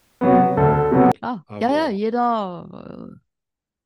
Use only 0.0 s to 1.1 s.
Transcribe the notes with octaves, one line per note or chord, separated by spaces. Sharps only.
C3 F#3 B3
D2 A4
C3 F#3 B3